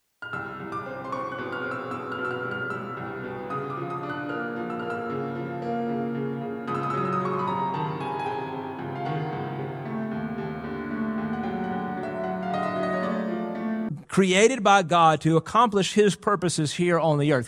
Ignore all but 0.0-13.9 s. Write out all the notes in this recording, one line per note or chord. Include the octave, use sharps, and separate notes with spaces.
F6
C2 E6
C2
D6
C4
C6
C4 C#6
F#6
B2
F6
C4
E6
B2 E6
F6
B2
E6
F6
G3
F6
G3 E6
C2
B2
C#3 D#6
D6
F3
D#6
D4
F#6
A#3 F6
F3
E6
A#3 F6
E6
C#3
F3
A#3
C#3
C#3
C#3
C#2 D#6
E6
D#6
E6
F#3 D#6
E6
D#6
F#3 C#6
C6
B5
C3 A#5
D#3 A5
C3 G#5
G#5
C3 G5
C3
C#2
F5
D#3 F#5
C#2
C3
A3
D#2
D#2
D3
A3
D#2
F#5
F#3 G5
F#5
D3
F#3
E5
F#3 F#5
F5
D3 D#5
E5
F#3
D#5
C#5
A3 D5
F3
A3